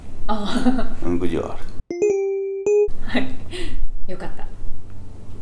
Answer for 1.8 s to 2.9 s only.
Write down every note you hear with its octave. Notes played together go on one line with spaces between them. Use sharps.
F4
G#4
G4
G#4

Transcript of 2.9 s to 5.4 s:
あはい。よかった。